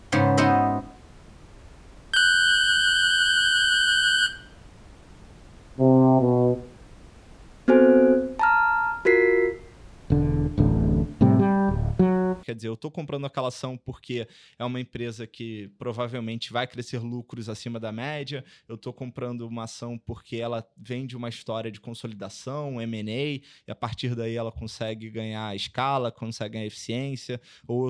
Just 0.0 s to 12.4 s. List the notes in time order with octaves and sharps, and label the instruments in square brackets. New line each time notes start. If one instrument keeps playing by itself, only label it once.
[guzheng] G#2 C#3 B3 C5
B3 D#4 F#4 C5 D#5 E5
[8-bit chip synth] F#6 G6
[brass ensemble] C3
B2
[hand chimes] B3 C4 F#4 A4 C5 G#5
A5 A#5 F6
F4 F#4 A#4 B6 C7
[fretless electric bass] E1 D3
D1 A1 D3
A2 C3 G3
G3
D1
F#3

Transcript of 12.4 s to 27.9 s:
Quer dizer, eu estou comprando aquela ação porque é uma empresa que provavelmente vai crescer lucros acima da média, eu estou comprando uma ação porque ela vende uma história de consolidação, M&A, e a partir daí ela consegue ganhar escala, consegue ganhar eficiência, ou eu